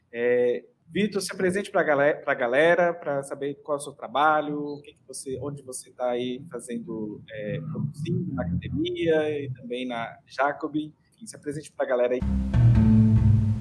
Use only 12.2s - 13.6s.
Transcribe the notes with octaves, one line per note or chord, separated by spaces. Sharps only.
C2
A#2 D#3
A2 D3
G#2 C3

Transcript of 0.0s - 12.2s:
É, Vitor, se apresente para a galera, para saber qual é o seu trabalho, o que que você, onde você está aí fazendo, é, produzindo na academia e também na Jacob. Enfim, se apresente para a galera aí.